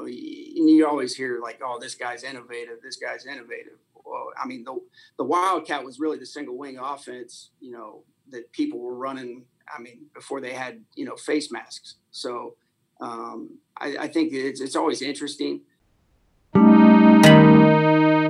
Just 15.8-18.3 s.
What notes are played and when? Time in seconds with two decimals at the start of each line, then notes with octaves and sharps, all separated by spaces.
16.55 G3 A3 C#4 D#4
17.23 D#3 B5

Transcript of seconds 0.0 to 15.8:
you, you, always hear like, "Oh, this guy's innovative. This guy's innovative." Well, I mean, the the Wildcat was really the single wing offense, you know, that people were running. I mean, before they had you know face masks. So um, I, I, think it's it's always interesting.